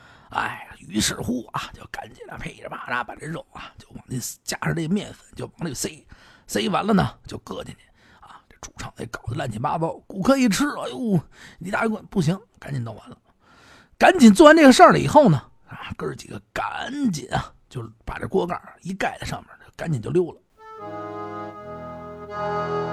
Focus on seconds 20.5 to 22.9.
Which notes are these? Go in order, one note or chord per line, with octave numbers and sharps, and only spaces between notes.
A4
G#2 E3 G#3 G#4
E2 B2 G#3
E2 B2 G#3 G#4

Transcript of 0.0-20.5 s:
哎，于是乎啊，就赶紧的噼里啪啦把这肉啊就往那加上这面粉，就往里塞。塞完了呢，就搁进去啊！这猪肠得搞得乱七八糟，顾客一吃，哎呦，你大爷滚！不行，赶紧弄完了，赶紧做完这个事儿了以后呢，啊，哥几个赶紧啊，就把这锅盖一盖在上面，赶紧就溜了。